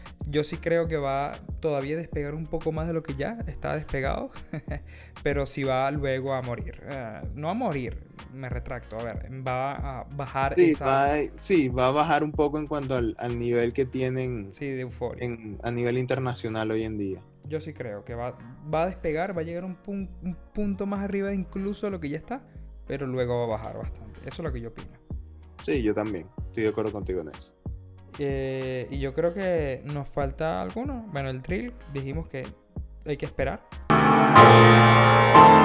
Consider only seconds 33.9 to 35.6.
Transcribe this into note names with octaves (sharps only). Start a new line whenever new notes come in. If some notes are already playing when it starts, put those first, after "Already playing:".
Already playing: D2 C3 D#3 A3 D6
A#1 A#2 A3 C6 D#6
F2 D#3 A3 A5 C6